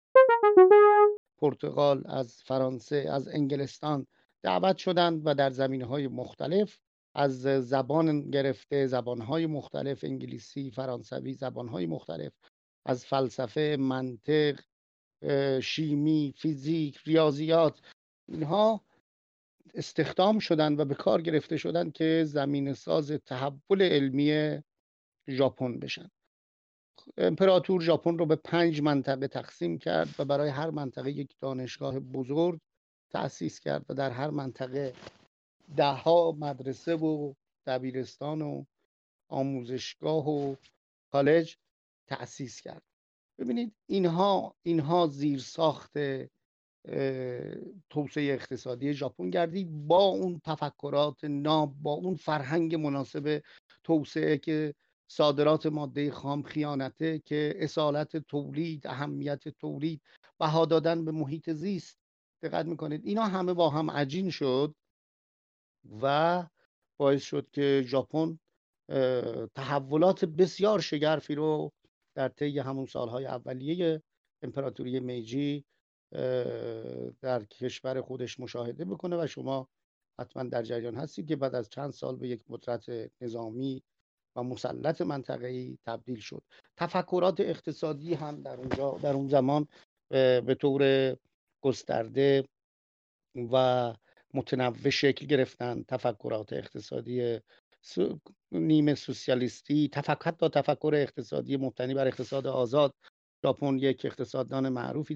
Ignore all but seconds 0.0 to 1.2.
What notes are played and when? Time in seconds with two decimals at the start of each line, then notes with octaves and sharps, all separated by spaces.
0.15 C5
0.29 A#4
0.43 G#4
0.57 F#4
0.71 G#4